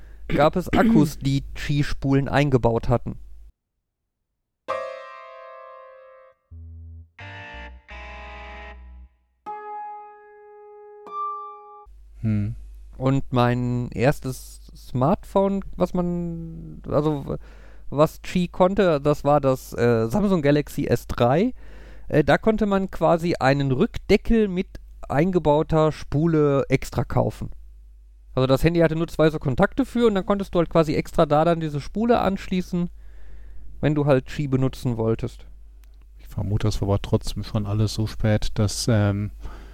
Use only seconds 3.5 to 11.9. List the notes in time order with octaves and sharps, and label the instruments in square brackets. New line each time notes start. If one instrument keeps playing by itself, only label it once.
[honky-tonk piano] C5 C#5 D#5 E5 C6 D6
[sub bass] E2
[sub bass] G2 [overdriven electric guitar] A#3 D4
[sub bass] B1
[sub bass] B1 [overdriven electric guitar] G#3 E4
[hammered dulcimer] G#4
D6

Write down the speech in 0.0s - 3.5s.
gab es Akkus, die Qi-Spulen eingebaut hatten.